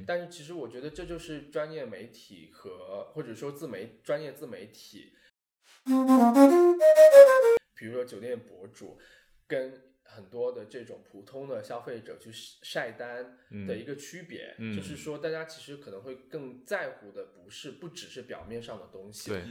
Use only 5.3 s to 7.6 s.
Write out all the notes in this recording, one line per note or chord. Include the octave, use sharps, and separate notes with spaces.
C4
C4
A#3
C#4
F4
D#5
D#5
C#5
C5
A#4